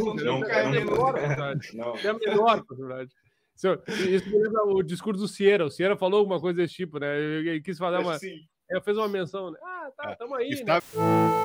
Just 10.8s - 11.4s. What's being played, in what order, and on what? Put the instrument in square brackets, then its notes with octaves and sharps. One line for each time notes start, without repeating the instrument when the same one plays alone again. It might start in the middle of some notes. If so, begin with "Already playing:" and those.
[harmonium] A2 E3 A4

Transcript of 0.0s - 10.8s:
nunca. Nunca, nunca é a menor, Não. É a menor, verdade. Isso lembra o discurso do Sierra. O Sierra falou alguma coisa desse tipo, né? Ele quis falar uma. Sim. Ele fez uma menção, né? Ah, tá, é, tamo aí. Né? Estava